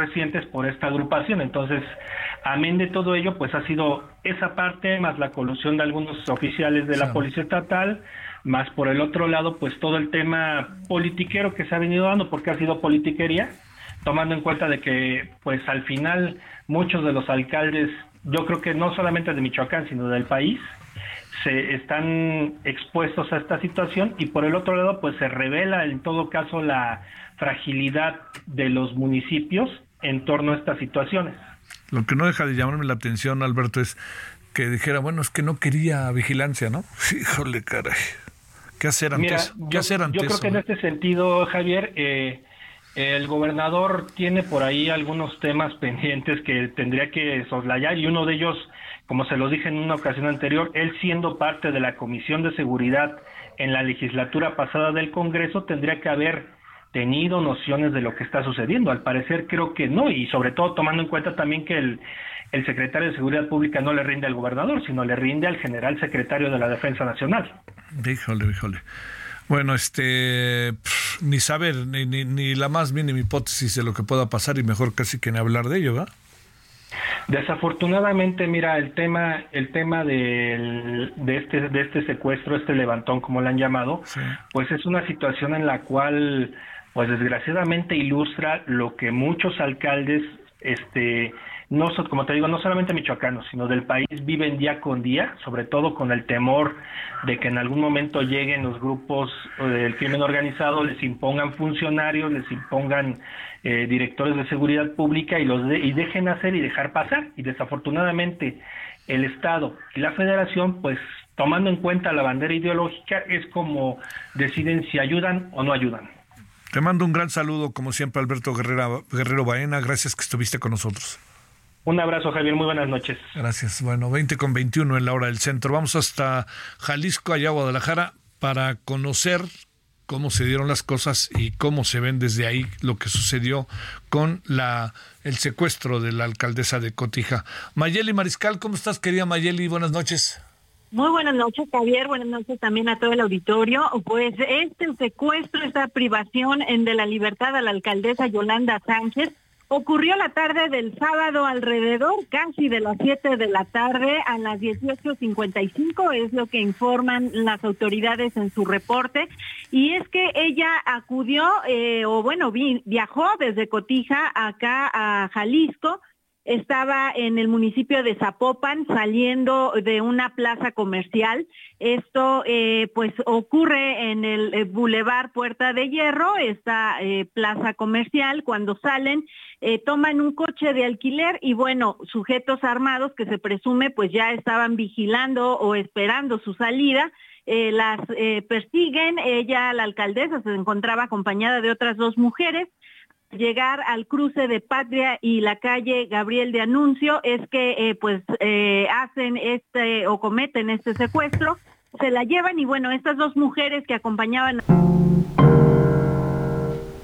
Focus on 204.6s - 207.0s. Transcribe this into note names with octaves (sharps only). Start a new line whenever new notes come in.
D2 F3
F#1 D#2 C6